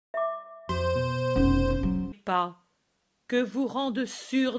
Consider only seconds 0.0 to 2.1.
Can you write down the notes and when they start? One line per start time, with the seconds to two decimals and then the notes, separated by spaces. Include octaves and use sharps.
0.14 E5 D6
0.69 F2 F#4 C5
0.95 B2
1.36 F1 D#3 C#4
1.83 F#3